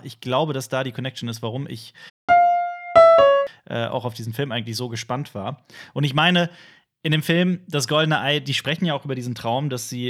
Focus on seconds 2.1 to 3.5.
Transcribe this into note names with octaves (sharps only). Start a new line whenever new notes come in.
F5
E5
C#5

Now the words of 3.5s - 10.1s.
äh, auch auf diesen Film eigentlich so gespannt war. Und ich meine, in dem Film Das goldene Ei, die sprechen ja auch über diesen Traum, dass sie